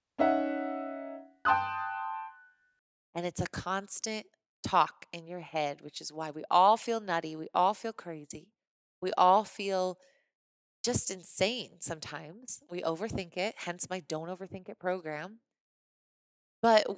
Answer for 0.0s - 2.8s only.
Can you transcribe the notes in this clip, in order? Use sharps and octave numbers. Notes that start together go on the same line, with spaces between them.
C#4 D#4 E5 F#5
G5 A5 C6 D#6 F#6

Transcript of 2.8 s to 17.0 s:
And it's a constant talk in your head, which is why we all feel nutty. We all feel crazy. We all feel just insane sometimes. We overthink it, hence my don't overthink it program. But